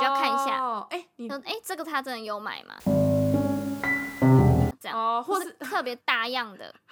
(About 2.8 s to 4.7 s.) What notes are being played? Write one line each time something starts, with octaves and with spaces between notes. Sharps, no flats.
G#1
C#4
B6
C3
E1